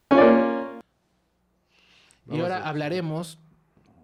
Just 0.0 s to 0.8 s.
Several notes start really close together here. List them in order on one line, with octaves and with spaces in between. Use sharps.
C#4 F4 D5 A#3